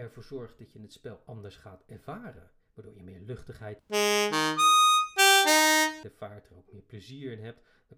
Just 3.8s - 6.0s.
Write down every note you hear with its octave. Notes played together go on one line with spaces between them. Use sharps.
G#3
D#3
D#6
G4
D#4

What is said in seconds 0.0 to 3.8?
ervoor zorgt dat je het spel anders gaat ervaren, waardoor je meer luchtigheid